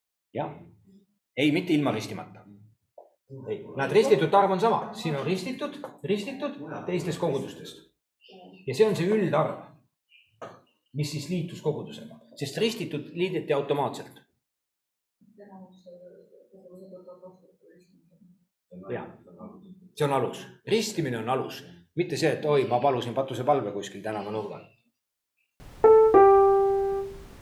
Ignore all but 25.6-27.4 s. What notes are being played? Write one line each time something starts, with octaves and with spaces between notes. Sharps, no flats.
A4
G4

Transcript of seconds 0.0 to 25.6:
jah, ei, mitte ilma ristimata. nad ristitute arv on sama, siin on ristitud, ristitud teistest kogudustest. ja see on see üldarv, mis siis liitus kogudusega, sest ristitud liideti automaatselt ja, see on alus, ristimine on alus, mitte see, et oi, ma palusin patusepalve kuskil tänava nurgal.